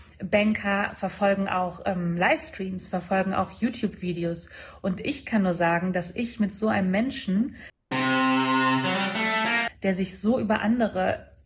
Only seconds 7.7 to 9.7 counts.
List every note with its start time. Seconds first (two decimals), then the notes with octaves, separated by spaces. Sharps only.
7.92 C3
8.84 F#3
8.95 G3
9.15 A3
9.46 A#3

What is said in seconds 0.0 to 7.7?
Banker verfolgen auch ähm, Livestreams, verfolgen auch YouTube-Videos. Und ich kann nur sagen, dass ich mit so einem Menschen,